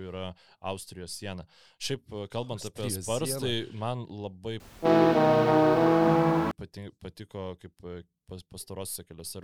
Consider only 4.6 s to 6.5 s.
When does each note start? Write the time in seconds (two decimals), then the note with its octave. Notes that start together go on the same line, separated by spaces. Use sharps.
4.84 B2 E3 A3 D#4 F#4
5.14 D#3
5.45 D#3
5.75 E3
6.05 E2 D#3 A3 C#4 E4